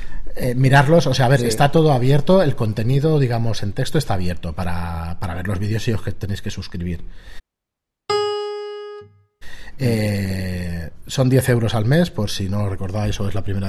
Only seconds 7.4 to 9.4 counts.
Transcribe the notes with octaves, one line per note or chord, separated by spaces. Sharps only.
G#4